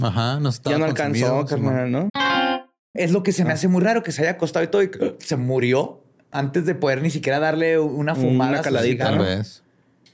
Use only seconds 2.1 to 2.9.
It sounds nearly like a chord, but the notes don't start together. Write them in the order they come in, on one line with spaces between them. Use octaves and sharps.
C#4 C5 F#4 F4 C4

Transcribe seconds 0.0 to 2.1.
Ajá, no estaba Ya no alcanzó, consumido, carnal, ¿no?